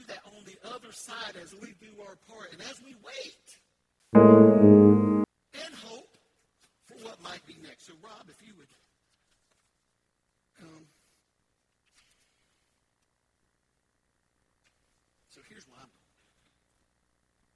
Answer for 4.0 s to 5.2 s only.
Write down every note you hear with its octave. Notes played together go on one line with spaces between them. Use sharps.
A2 G#3 A#3
G#2